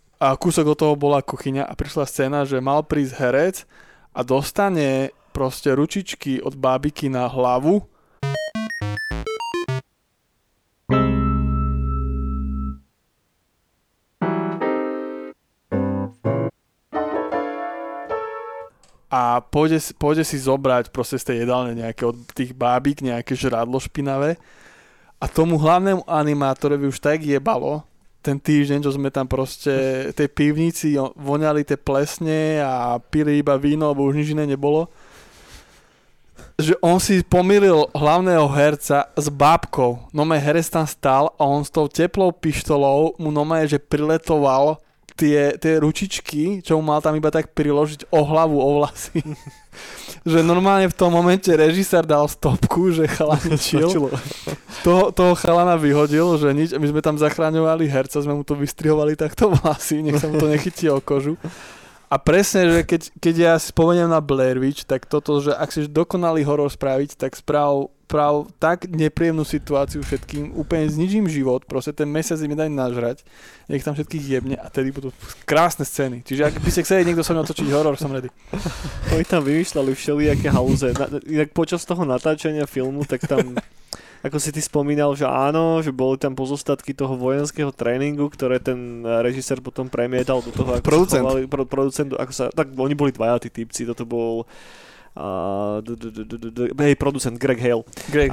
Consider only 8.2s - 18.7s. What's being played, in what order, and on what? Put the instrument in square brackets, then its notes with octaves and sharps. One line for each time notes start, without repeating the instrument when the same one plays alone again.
[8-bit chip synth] C#3
D#5
A3
A#6
G#2
A6
A1
A4
A#5
F4
C3
[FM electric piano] C2 C3 G#3 E6
[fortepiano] E3 F#3 G3
C4 D#4 G4 A4 A#4
[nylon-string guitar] G2 G3 B3 C4
A#2 C#3 E3
[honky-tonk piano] D4 D#4 A4 D#5 F#5 C6
D#4 E4 G4 A4 B4 C#5
D4 E4 A4 B4 C#5 F5
A4 A#4 C#5 E6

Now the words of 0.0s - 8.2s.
a kúsok od toho bola kuchyňa a prišla scéna, že mal prísť herec a dostane proste ručičky od bábiky na hlavu